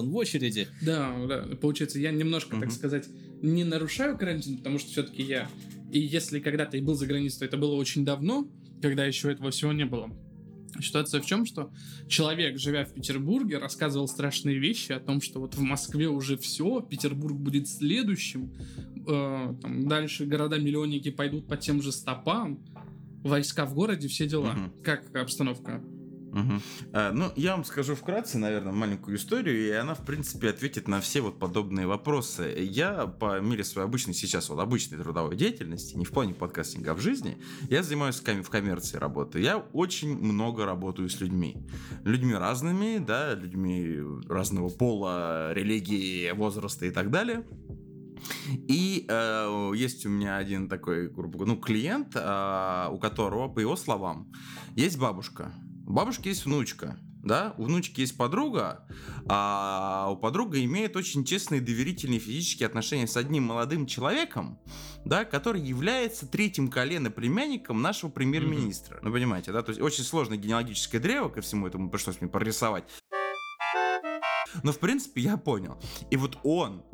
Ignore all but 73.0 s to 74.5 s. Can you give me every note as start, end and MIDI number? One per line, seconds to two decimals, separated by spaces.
73.13 73.32 67
73.13 73.32 73
73.13 73.32 74
73.33 73.52 86
73.60 73.73 77
73.60 73.73 80
73.60 73.73 81
73.60 73.73 83
73.60 73.73 86
73.74 73.95 66
73.74 73.95 69
73.74 73.95 72
73.74 73.95 78
73.74 73.95 81
74.03 74.16 63
74.03 74.16 76
74.22 74.42 76
74.22 74.42 77
74.22 74.42 79
74.22 74.42 82
74.22 74.42 84
74.22 74.42 85